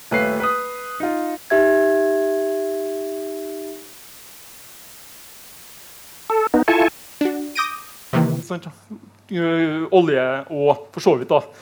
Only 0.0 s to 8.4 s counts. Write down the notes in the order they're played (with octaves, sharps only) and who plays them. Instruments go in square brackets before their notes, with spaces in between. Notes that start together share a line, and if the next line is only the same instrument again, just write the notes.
[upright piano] D#1 A3 B4 C#5 F5 C7
B4 D#6
D#4 F4
[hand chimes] D#4 G4 E5 G#6
[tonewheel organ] A4
B3 D#4
E4 F4 A4 G#5 A5 C#6
[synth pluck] D4 F#4
D6 D#6 G6 A#6 D7 D#7
C3 D#3 E3 A#3